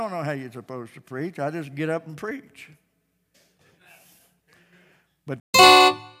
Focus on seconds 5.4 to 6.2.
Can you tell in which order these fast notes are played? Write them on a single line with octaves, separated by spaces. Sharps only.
C5 F#4 D4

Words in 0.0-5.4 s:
don't know how you're supposed to preach. I just get up and preach. But